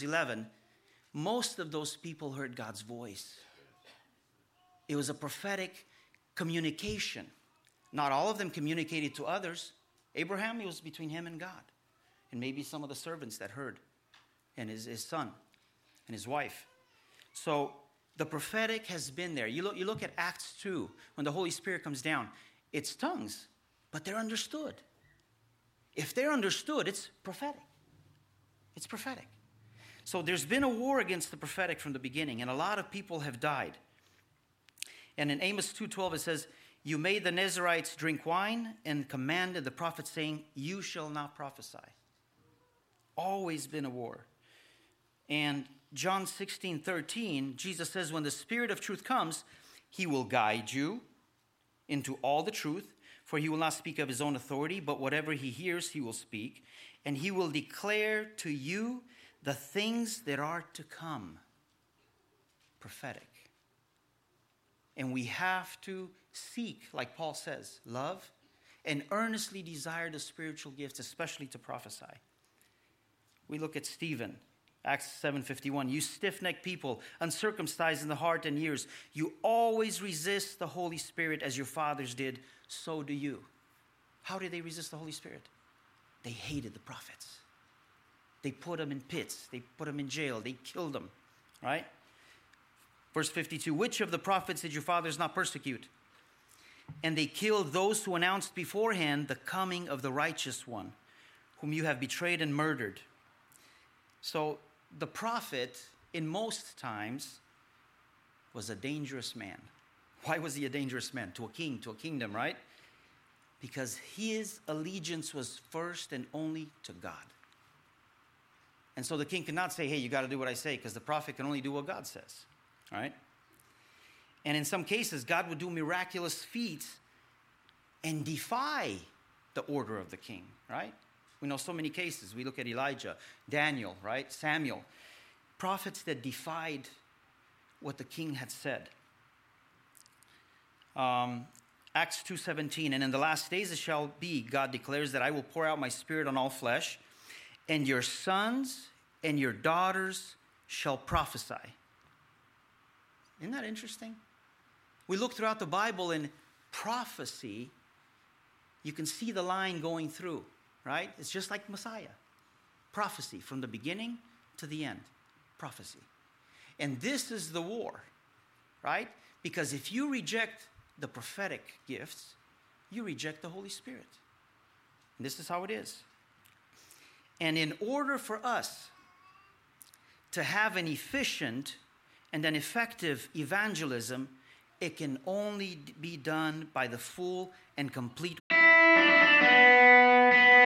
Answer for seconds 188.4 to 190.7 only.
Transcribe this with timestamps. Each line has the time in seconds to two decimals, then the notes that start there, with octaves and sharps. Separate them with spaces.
188.51 E4
188.96 D4
189.08 E4
189.21 D4
189.41 B3
190.32 B3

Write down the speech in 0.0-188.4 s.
11, most of those people heard God's voice. It was a prophetic communication. Not all of them communicated to others. Abraham, it was between him and God. And maybe some of the servants that heard, and his, his son and his wife. So the prophetic has been there. You look, you look at Acts 2, when the Holy Spirit comes down, it's tongues, but they're understood. If they're understood, it's prophetic. It's prophetic. So there's been a war against the prophetic from the beginning, and a lot of people have died. And in Amos 2:12 it says, "You made the Nazarites drink wine and commanded the prophets saying, you shall not prophesy." Always been a war. And John 16, 13, Jesus says, When the Spirit of truth comes, he will guide you into all the truth, for he will not speak of his own authority, but whatever he hears, he will speak, and he will declare to you the things that are to come. Prophetic. And we have to seek, like Paul says, love and earnestly desire the spiritual gifts, especially to prophesy. We look at Stephen, Acts 7:51. You stiff-necked people, uncircumcised in the heart and ears, you always resist the Holy Spirit as your fathers did, so do you. How did they resist the Holy Spirit? They hated the prophets. They put them in pits, they put them in jail, they killed them, right? Verse 52 Which of the prophets did your fathers not persecute? And they killed those who announced beforehand the coming of the righteous one, whom you have betrayed and murdered. So the prophet, in most times, was a dangerous man. Why was he a dangerous man? To a king, to a kingdom, right? Because his allegiance was first and only to God. And so the king could not say, hey, you got to do what I say, because the prophet can only do what God says, right? And in some cases, God would do miraculous feats and defy the order of the king, right? We know so many cases. We look at Elijah, Daniel, right? Samuel. Prophets that defied what the king had said. Um, Acts 2:17 and in the last days it shall be God declares that I will pour out my spirit on all flesh and your sons and your daughters shall prophesy. Isn't that interesting? We look throughout the Bible and prophecy, you can see the line going through, right? It's just like Messiah. Prophecy from the beginning to the end. Prophecy. And this is the war, right? Because if you reject the prophetic gifts, you reject the Holy Spirit. And this is how it is. And in order for us to have an efficient and an effective evangelism, it can only be done by the full and complete